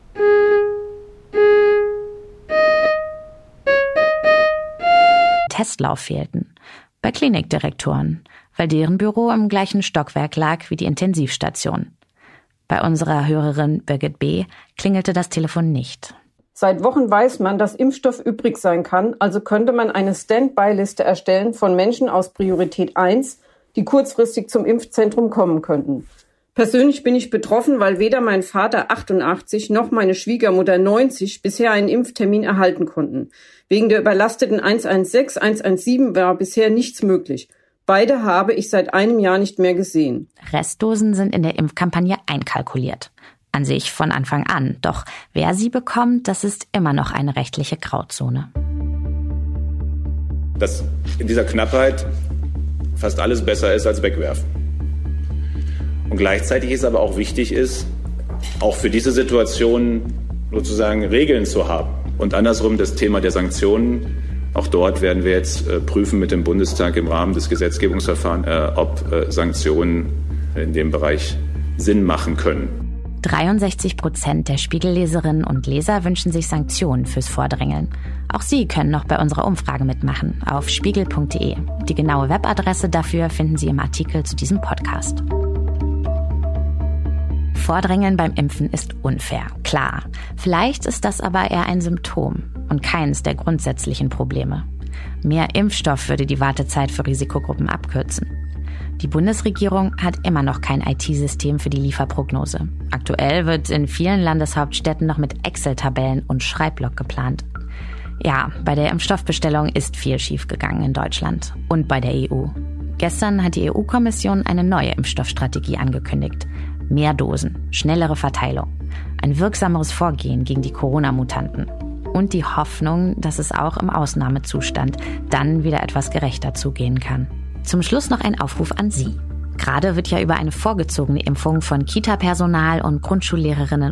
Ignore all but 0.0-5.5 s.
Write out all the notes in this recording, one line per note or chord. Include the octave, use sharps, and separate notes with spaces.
G#4
G#4
D#5
C#5
D#5
D#5
F5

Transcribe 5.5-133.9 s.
Testlauf fehlten, bei Klinikdirektoren, weil deren Büro im gleichen Stockwerk lag wie die Intensivstation. Bei unserer Hörerin Birgit B. klingelte das Telefon nicht. Seit Wochen weiß man, dass Impfstoff übrig sein kann, also könnte man eine Standby-Liste erstellen von Menschen aus Priorität 1, die kurzfristig zum Impfzentrum kommen könnten. Persönlich bin ich betroffen, weil weder mein Vater 88 noch meine Schwiegermutter 90 bisher einen Impftermin erhalten konnten. Wegen der überlasteten 116, 117 war bisher nichts möglich. Beide habe ich seit einem Jahr nicht mehr gesehen. Restdosen sind in der Impfkampagne einkalkuliert. An sich von Anfang an. Doch wer sie bekommt, das ist immer noch eine rechtliche Grauzone. Dass in dieser Knappheit fast alles besser ist als wegwerfen. Und gleichzeitig ist aber auch wichtig ist, auch für diese Situation sozusagen Regeln zu haben. Und andersrum das Thema der Sanktionen auch dort werden wir jetzt äh, prüfen mit dem Bundestag im Rahmen des Gesetzgebungsverfahrens, äh, ob äh, Sanktionen in dem Bereich Sinn machen können. 63 Prozent der Spiegelleserinnen und Leser wünschen sich Sanktionen fürs Vordrängeln. Auch Sie können noch bei unserer Umfrage mitmachen auf spiegel.de. Die genaue Webadresse dafür finden Sie im Artikel zu diesem Podcast. Vordrängeln beim Impfen ist unfair, klar. Vielleicht ist das aber eher ein Symptom und keines der grundsätzlichen Probleme. Mehr Impfstoff würde die Wartezeit für Risikogruppen abkürzen. Die Bundesregierung hat immer noch kein IT-System für die Lieferprognose. Aktuell wird in vielen Landeshauptstädten noch mit Excel-Tabellen und Schreibblock geplant. Ja, bei der Impfstoffbestellung ist viel schiefgegangen in Deutschland und bei der EU. Gestern hat die EU-Kommission eine neue Impfstoffstrategie angekündigt. Mehr Dosen, schnellere Verteilung, ein wirksameres Vorgehen gegen die Corona-Mutanten und die Hoffnung, dass es auch im Ausnahmezustand dann wieder etwas gerechter zugehen kann. Zum Schluss noch ein Aufruf an Sie. Gerade wird ja über eine vorgezogene Impfung von Kita-Personal und Grundschullehrerinnen